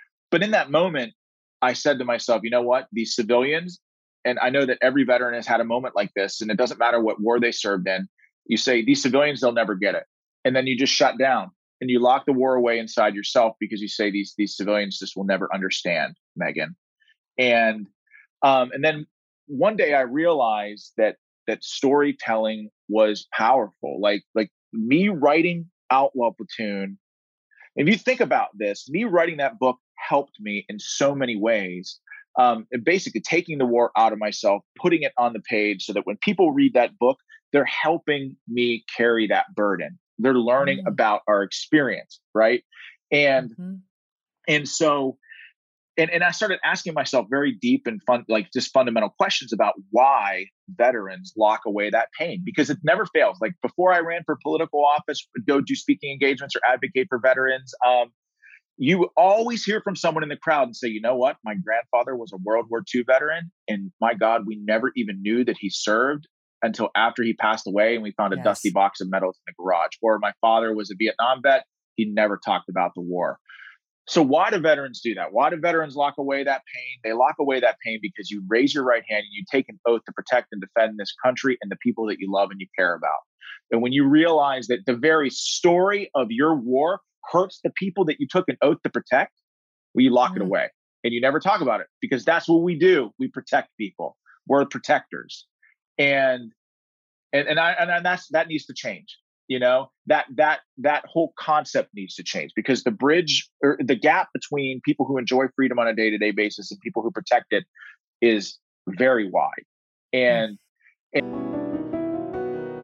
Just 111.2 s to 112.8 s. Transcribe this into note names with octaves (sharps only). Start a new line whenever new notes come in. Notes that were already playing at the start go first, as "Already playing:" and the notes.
Already playing: B2 G3 B3 E4
C#4 E4
B2 D4
D#3 D#4
D#3 E4
F#3 F4
B3 F#4
D#3